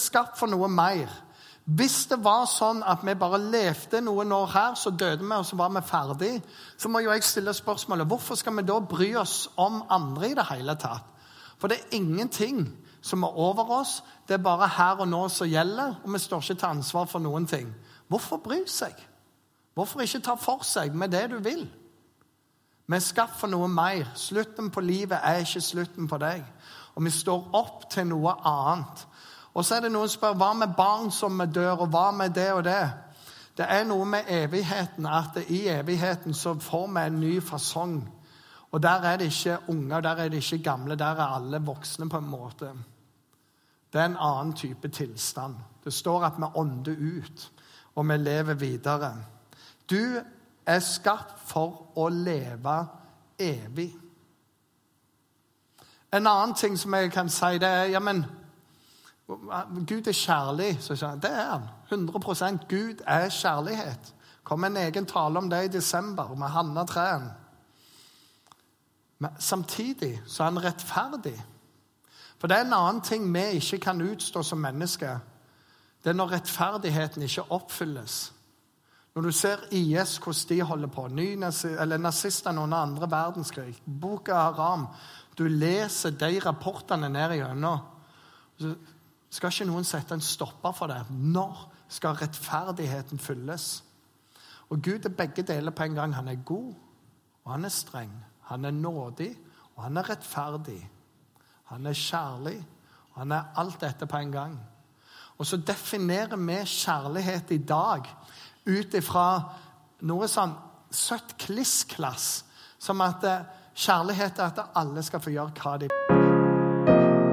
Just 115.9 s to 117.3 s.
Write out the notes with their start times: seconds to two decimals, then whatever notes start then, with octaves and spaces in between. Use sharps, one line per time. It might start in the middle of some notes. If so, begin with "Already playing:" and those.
Already playing: C#5
116.09 C#3 F3 G#3
116.87 C3 F3 A#3 D#5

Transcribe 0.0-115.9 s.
skapt for noe mer. Hvis det var sånn at vi bare levde noen år her, så døde vi, og så var vi ferdig, så må jo jeg stille spørsmålet hvorfor skal vi da bry oss om andre i det hele tatt? For det er ingenting som er over oss. Det er bare her og nå som gjelder, og vi står ikke til ansvar for noen ting. Hvorfor bry seg? Hvorfor ikke ta for seg med det du vil? Vi er skapt for noe mer. Slutten på livet er ikke slutten på deg. Og vi står opp til noe annet. Og så er det noen som spør hva med barn som dør, og hva med det og det? Det er noe med evigheten, at i evigheten så får vi en ny fasong. Og der er det ikke unger, der er det ikke gamle, der er alle voksne på en måte. Det er en annen type tilstand. Det står at vi ånder ut, og vi lever videre. Du er skapt for å leve evig. En annen ting som jeg kan si, det er ja, men Gud er kjærlig. Så sier han, det er han. 100% Gud er kjærlighet. kom en egen tale om det i desember med Hanna Træn. Men samtidig så er han rettferdig. For det er en annen ting vi ikke kan utstå som mennesker. Det er når rettferdigheten ikke oppfylles. Når du ser IS, hvordan de holder på, nazistene under andre verdenskrig, boka Haram Du leser de rapportene ned igjennom skal ikke noen sette en stopper for det? Når skal rettferdigheten fylles? Og Gud er begge deler på en gang. Han er god, og han er streng. Han er nådig, og han er rettferdig. Han er kjærlig, og han er alt dette på en gang. Og så definerer vi kjærlighet i dag ut ifra noe sånn søtt kliss-klass, som at eh, kjærlighet er at alle skal få gjøre hva de